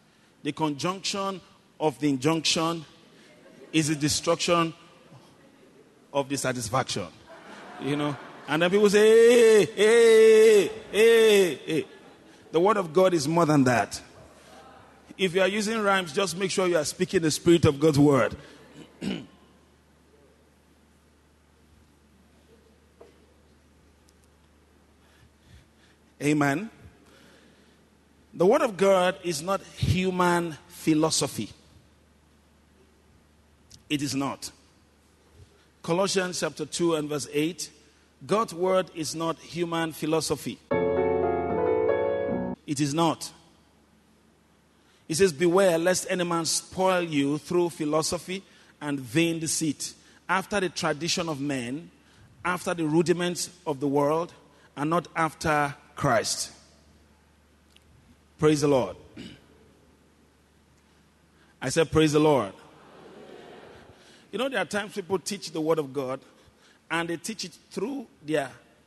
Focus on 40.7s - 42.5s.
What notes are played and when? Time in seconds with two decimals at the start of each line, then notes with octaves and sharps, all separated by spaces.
40.71 F2 C#3 F3 A4 C#5
40.96 F#4 A4
41.23 F4 G#4
41.49 G#2 F3 A4
41.58 B4
41.66 F#4 A4
41.88 A4 C#5
42.28 C#2 B2 F#3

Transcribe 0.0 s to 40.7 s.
The conjunction of the injunction is the destruction of the satisfaction. You know? And then people say, hey, hey, hey, hey. The word of God is more than that. If you are using rhymes, just make sure you are speaking the spirit of God's word. Amen. The Word of God is not human philosophy. It is not. Colossians chapter 2 and verse 8 God's Word is not human philosophy.